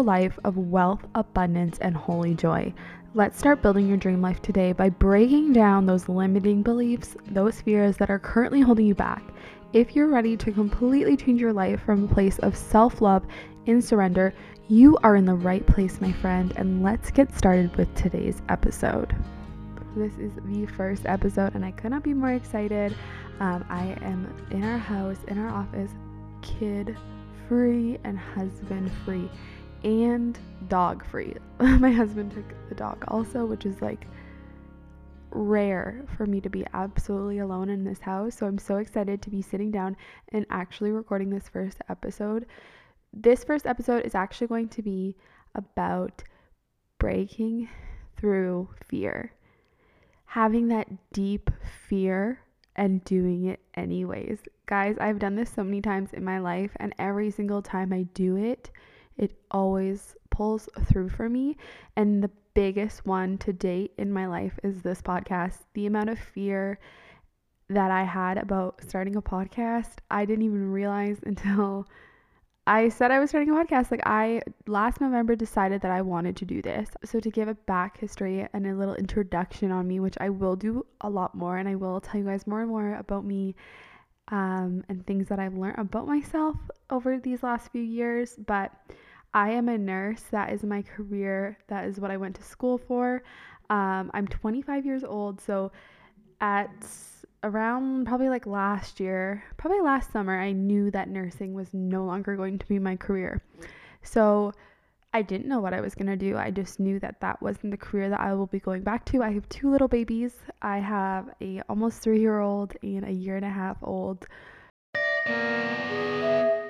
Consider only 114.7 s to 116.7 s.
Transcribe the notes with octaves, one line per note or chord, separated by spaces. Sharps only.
D5 E5 A#6
A#3 B3 D5
G#4
E5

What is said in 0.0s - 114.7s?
life of wealth, abundance, and holy joy. Let's start building your dream life today by breaking down those limiting beliefs, those fears that are currently holding you back. If you're ready to completely change your life from a place of self love and surrender, you are in the right place, my friend, and let's get started with today's episode. This is the first episode, and I could not be more excited. Um, I am in our house, in our office, kid free and husband free, and dog free. my husband took the dog also, which is like rare for me to be absolutely alone in this house. So I'm so excited to be sitting down and actually recording this first episode this first episode is actually going to be about breaking through fear, having that deep fear and doing it anyways. Guys, I've done this so many times in my life, and every single time I do it, it always pulls through for me. And the biggest one to date in my life is this podcast. The amount of fear that I had about starting a podcast, I didn't even realize until I said I was starting a podcast. Like, I last November decided that I wanted to do this. So, to give a back history and a little introduction on me, which I will do a lot more, and I will tell you guys more and more about me um, and things that I've learned about myself over these last few years. But I am a nurse. That is my career. That is what I went to school for. Um, I'm 25 years old. So, at around probably like last year, probably last summer, I knew that nursing was no longer going to be my career. So I didn't know what I was going to do. I just knew that that wasn't the career that I will be going back to. I have two little babies. I have a almost 3-year-old and a year and a half old.